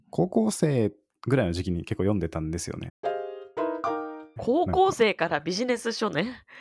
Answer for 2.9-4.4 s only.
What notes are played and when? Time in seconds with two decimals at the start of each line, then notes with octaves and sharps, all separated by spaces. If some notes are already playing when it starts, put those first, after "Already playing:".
3.03 G4 G#4 C5 D#5 F5
3.57 D#4 E4 A#4 B4 E5 C6
3.84 D#4 A#4 F5 G5 D6